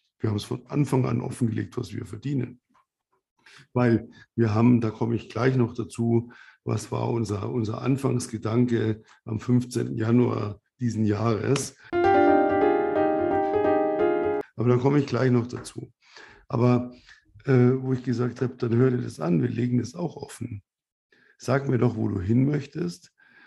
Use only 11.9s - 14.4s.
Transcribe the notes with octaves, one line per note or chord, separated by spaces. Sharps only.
F4
G4
D4 F4
D#4 G4
G4
F4 G#4
D#4 G4
F4
D#4 G4
G#4
D#4 G4
F4 G#4
G#4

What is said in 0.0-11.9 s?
Wir haben es von Anfang an offengelegt, was wir verdienen. Weil wir haben, da komme ich gleich noch dazu, was war unser, unser Anfangsgedanke am 15. Januar diesen Jahres.